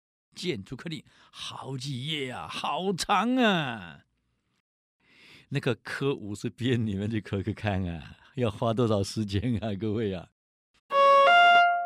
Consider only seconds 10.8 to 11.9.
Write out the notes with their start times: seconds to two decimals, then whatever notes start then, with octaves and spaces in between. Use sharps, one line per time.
10.92 C#5
11.26 F5